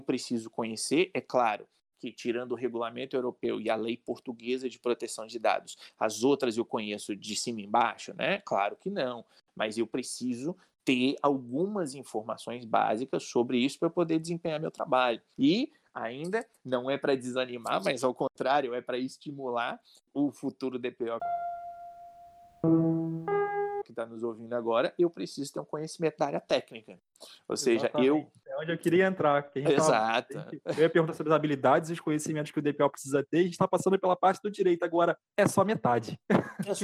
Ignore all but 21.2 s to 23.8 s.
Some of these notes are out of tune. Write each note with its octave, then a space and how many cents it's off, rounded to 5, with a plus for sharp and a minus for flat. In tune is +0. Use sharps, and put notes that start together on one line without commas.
F5 -10
E3 -20
G#4 -35